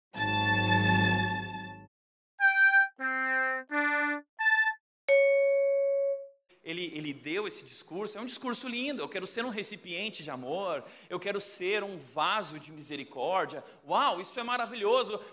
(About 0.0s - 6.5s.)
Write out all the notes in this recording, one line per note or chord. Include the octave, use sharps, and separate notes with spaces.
G#1 F#3 A5 A6
G5
C4
D4
A5
C#5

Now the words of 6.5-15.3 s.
ele, ele deu esse discurso, é um discurso lindo. Eu quero ser um recipiente de amor, eu quero ser um vaso de misericórdia. Uau, isso é maravilhoso.